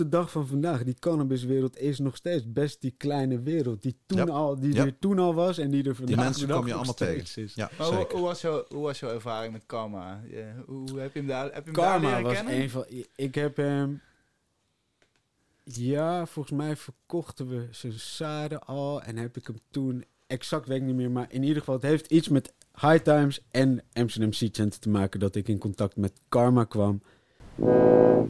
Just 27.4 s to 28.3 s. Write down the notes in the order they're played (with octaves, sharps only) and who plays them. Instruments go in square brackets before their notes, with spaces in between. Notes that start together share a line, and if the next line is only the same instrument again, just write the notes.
[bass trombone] A1 [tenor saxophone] B2